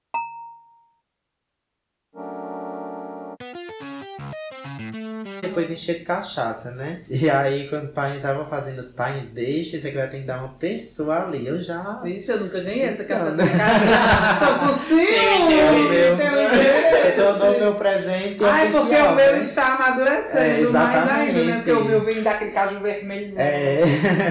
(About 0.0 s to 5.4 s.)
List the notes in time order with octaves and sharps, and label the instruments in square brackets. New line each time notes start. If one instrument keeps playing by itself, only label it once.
[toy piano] A#5
[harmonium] F#3 A3 C#4 D4 A#4
[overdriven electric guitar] B3
F4
A4
C#3
G4
C#2
D#5
C4
C#3
A2
A3
G3